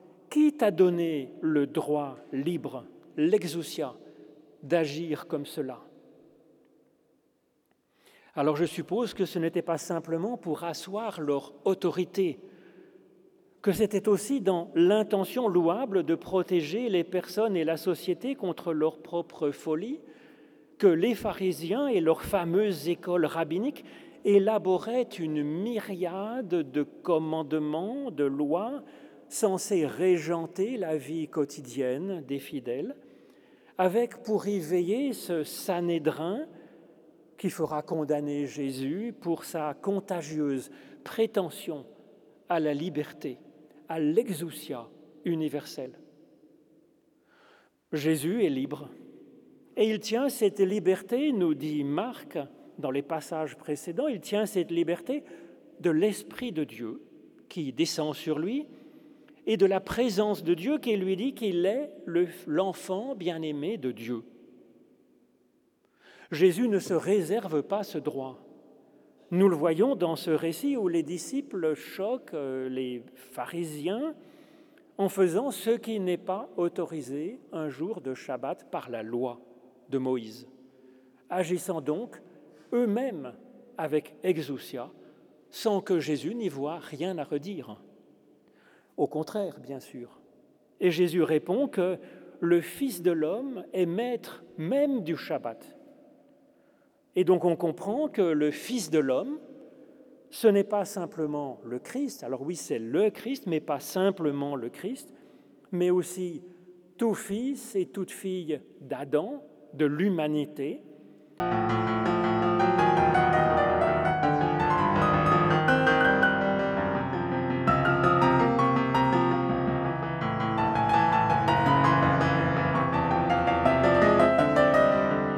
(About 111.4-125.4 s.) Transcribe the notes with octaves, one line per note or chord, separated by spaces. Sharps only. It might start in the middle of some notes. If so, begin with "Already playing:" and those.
Already playing: A#1 F3 F#5
A2
A2
A2
F3
A2
F3
F#3 G5
D#3 G#5
E1 G5
D#3 F#5
D#2 D#5
D#3
D5
F#3
E5
D#3
G#1 F#5
D3 G5
F3 G#5
G#1 A5
C6
G2 B5
G#1
D#6
G#1
D#6
F3
D#3
C4 F#6
D#3 G6
F#6
G3 G6
D#3 F#6
G3
G3
F#2
C3
F3
C3
C3
C#2 E6
F3 F6
F3 D#6
C3 A#5
A#3
C3 C#6
C3
C3 A#5
F3
F3
C#2
C#2
E3
E3
A2
A2
A#1 A5
A2 G#5
G#5
E3 A5
A2 A5
F#1 G#5
F#1 A#5
C#3 B5
E3 C6
F2
E3
F#1
E3
C3 C#6
E2 A5
F3 G5
E2 F5
E2 F5
C3 E5
F3 D5
D5
G#3 D#5
C4 E5
D3 E5
C4 D5
G3 D#5
G3
D3